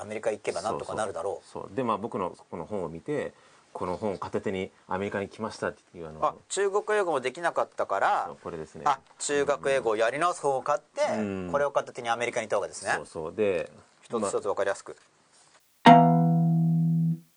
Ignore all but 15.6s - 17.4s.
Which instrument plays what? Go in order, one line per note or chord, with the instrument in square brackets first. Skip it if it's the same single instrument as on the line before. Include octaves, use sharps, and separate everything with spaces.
[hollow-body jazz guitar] E3 B3 F5 A#5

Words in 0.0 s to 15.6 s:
アメリカ行けばなんとかなるだろうそう。でまあ僕のこの本を見てこの本を片手にアメリカに来ましたっていうあのあ中国英語もできなかったからこれですね。あ中学英語をやり直す方を買って、うん。これを片手にアメリカに行ったわけですね。そうそう。でまあ一つ一つ分かりやすく、